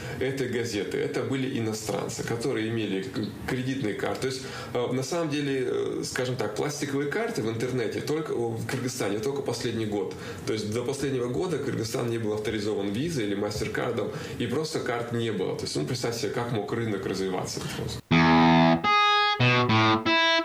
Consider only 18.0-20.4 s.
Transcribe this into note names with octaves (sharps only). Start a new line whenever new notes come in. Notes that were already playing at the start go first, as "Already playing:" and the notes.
E2
G#4
B2
A2
E4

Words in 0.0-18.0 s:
этой газеты это были иностранцы, которые имели кредитные карты. То есть, э, на самом деле, э, скажем так, пластиковые карты в интернете только в Кыргызстане только последний год. То есть до последнего года Кыргызстан не был авторизован визой или мастер-кардом, и просто карт не было. То есть, ну, представьте себе, как мог рынок развиваться.